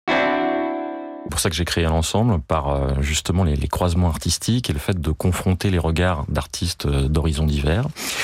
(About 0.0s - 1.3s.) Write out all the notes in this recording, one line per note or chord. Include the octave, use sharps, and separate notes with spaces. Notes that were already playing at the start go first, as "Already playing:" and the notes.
C4 D4 E4 F#4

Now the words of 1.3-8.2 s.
pour ça que j'ai créé l'ensemble, par euh, justement les, les, croisements artistiques et le fait de confronter les regards d'artistes euh, d'horizons divers.